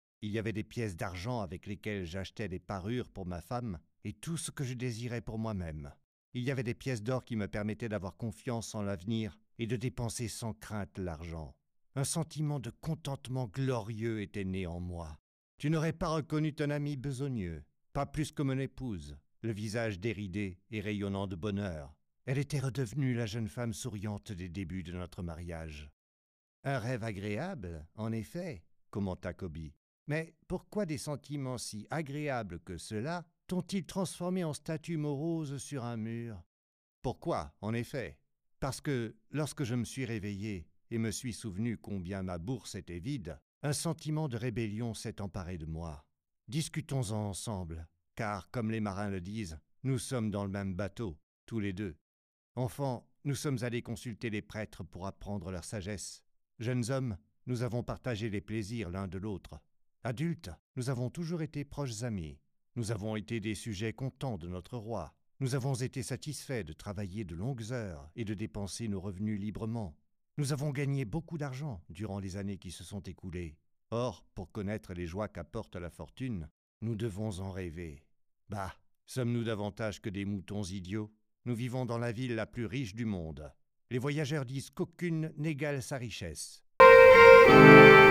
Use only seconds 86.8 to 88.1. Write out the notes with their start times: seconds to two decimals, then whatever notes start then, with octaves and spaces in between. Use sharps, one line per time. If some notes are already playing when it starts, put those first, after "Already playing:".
Already playing: A#4 C5
87.10 A#4 C5
87.47 C3 D#3 G#3 C4 G4 A4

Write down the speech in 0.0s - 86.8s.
Il y avait des pièces d'argent avec lesquelles j'achetais des parures pour ma femme et tout ce que je désirais pour moi-même. Il y avait des pièces d'or qui me permettaient d'avoir confiance en l'avenir et de dépenser sans crainte l'argent. Un sentiment de contentement glorieux était né en moi. Tu n'aurais pas reconnu ton ami besogneux, pas plus que mon épouse, le visage déridé et rayonnant de bonheur. Elle était redevenue la jeune femme souriante des débuts de notre mariage. Un rêve agréable, en effet, commenta Kobe. Mais pourquoi des sentiments si agréables que cela t'ont-ils transformé en statue morose sur un mur? Pourquoi, en effet? Parce que, lorsque je me suis réveillé et me suis souvenu combien ma bourse était vide, un sentiment de rébellion s'est emparé de moi. Discutons-en ensemble, car, comme les marins le disent, nous sommes dans le même bateau, tous les deux. Enfants, nous sommes allés consulter les prêtres pour apprendre leur sagesse. Jeunes hommes, nous avons partagé les plaisirs l'un de l'autre. Adultes, nous avons toujours été proches amis. Nous avons été des sujets contents de notre roi. Nous avons été satisfaits de travailler de longues heures et de dépenser nos revenus librement. Nous avons gagné beaucoup d'argent durant les années qui se sont écoulées. Or, pour connaître les joies qu'apporte la fortune, nous devons en rêver. Bah, sommes-nous davantage que des moutons idiots? Nous vivons dans la ville la plus riche du monde. Les voyageurs disent qu'aucune n'égale sa richesse.